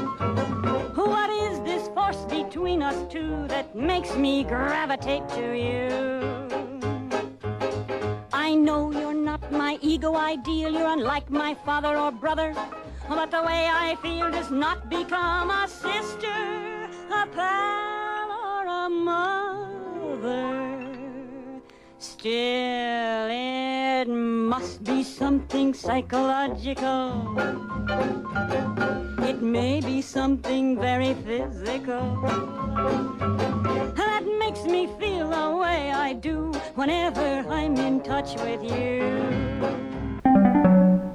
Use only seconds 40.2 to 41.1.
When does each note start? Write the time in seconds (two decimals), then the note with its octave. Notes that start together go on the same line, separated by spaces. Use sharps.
40.25 C4
40.35 G3
40.45 B3
40.55 D4
40.64 F#3